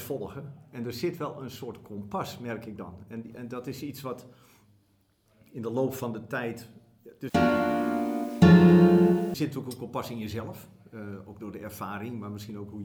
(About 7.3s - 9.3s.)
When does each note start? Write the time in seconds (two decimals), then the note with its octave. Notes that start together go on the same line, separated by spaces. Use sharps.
7.34 A#3 B3 D4 F4 F#4 A#4
8.42 F3 F#3 G#3 D#4 F4 A4